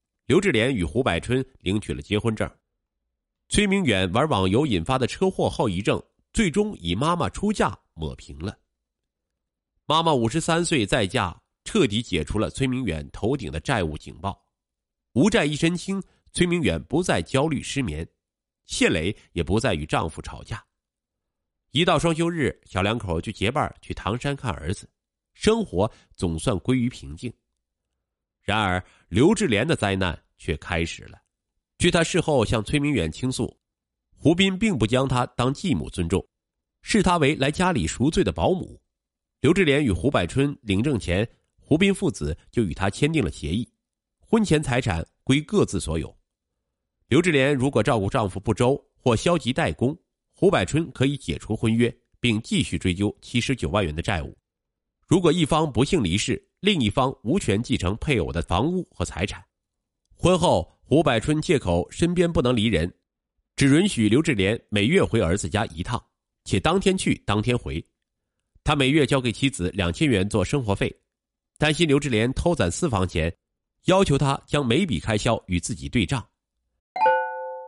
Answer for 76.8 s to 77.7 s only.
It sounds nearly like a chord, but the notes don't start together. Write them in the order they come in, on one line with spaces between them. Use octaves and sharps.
F#5 A5 C5